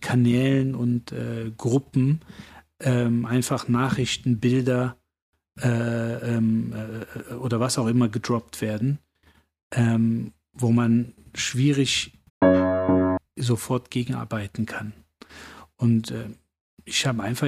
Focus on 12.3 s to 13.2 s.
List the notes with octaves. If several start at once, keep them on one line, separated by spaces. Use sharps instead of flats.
F#2 C#5
F#2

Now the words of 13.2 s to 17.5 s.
sofort gegenarbeiten kann. Und äh, ich habe einfach